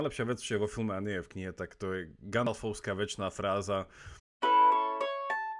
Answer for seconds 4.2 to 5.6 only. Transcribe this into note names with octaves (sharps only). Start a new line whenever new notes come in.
C#4 E4 A4 B4
C#5
C#5
A5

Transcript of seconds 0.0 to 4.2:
najlepšia vec, čo je vo filme a nie je v knihe, tak to je Gandalfovská väčšiná fráza,